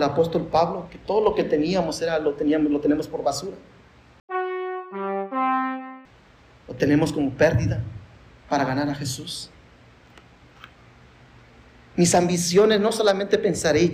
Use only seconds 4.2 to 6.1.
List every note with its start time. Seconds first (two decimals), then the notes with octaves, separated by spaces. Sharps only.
4.30 F#4
4.93 G3
5.32 C4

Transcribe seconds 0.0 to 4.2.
apóstol Pablo que todo lo que teníamos era lo teníamos lo tenemos por basura.